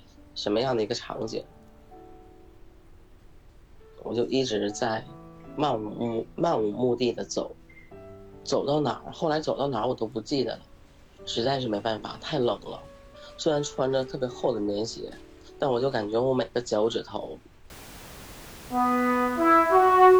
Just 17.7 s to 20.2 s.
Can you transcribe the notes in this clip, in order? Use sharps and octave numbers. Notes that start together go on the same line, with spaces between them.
B3
E4
F#4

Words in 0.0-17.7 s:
什么样的一个场景。我就一直在漫无目漫无目的的走，走到哪儿，后来走到哪儿我都不记得了，实在是没办法，太冷了。虽然穿着特别厚的棉鞋，但我就感觉我每个脚趾头